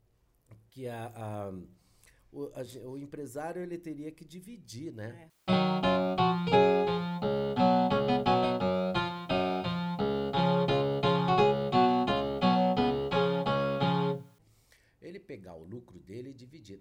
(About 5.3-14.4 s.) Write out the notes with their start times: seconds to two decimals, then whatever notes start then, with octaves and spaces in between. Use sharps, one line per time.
5.48 D#3 F#3 D#4
5.83 F#2 F4
6.18 F3 F#4
6.47 A#4
6.52 F#2 G#4
6.87 F3
7.22 C#2
7.56 B2 F#3
7.91 C#2 C#4
8.08 B3
8.26 B2 F#3 C#4
8.43 D#4
8.60 F#2
8.95 F3 F4
9.29 F#2 D#4
9.64 F3
9.99 C#2
10.33 C#3 F3
10.68 C#2 F4
11.03 C#3 F3 F4
11.28 F#4
11.38 C#2 G#4
11.72 B2 F#3 F#4
12.07 C#2 F4
12.42 B2 F#3 C#4
12.77 C#2 B3
13.11 C#3 F3 C#4
13.46 C#2 C#4
13.81 C#3 F3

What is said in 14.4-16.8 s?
É. Ele pegar o lucro dele e dividir.